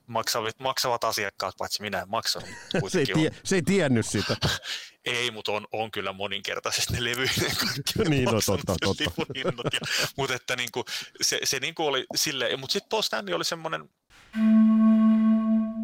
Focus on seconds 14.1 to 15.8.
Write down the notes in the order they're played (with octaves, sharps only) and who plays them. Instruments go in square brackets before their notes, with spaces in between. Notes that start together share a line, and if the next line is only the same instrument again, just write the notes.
[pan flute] A3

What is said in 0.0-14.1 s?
maksavat, maksavat asiakkaat, paitsi minä en maksanut. se, ei tie, se ei tiennyt sitä. ei, mutta on, on kyllä moninkertaisesti ne levyinen kaikki. niin, no totta, totta. Mutta että niin kuin, se, se niin kuin oli silleen, mutta sitten Paul Stanley oli semmoinen,